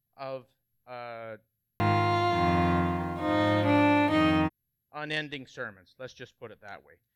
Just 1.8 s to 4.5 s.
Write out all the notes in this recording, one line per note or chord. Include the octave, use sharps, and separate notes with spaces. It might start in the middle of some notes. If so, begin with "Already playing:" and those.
Already playing: G#2 D#3 F4
F2 D#3
G#2 F3 D#4
D4
F2 D#3 D#4